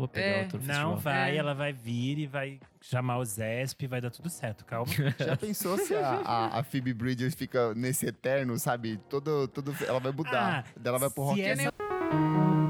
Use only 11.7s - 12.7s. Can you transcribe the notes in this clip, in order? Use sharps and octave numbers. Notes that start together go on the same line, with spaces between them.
G#4
F#4
E4
D#3 D#4
F#3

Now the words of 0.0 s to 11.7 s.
vou pegar É. outro Não festival. vai, É. ela vai vir e vai chamar o Zesp, vai dar tudo certo, calma. Já pensou se a, a, a Phoebe Bridgers fica nesse eterno, sabe? Todo, todo, ela vai mudar. Ah, Daí ela vai pro se rock Que essa